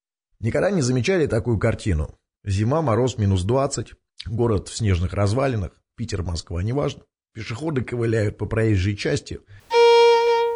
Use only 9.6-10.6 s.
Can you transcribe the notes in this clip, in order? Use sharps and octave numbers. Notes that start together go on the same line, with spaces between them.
A#4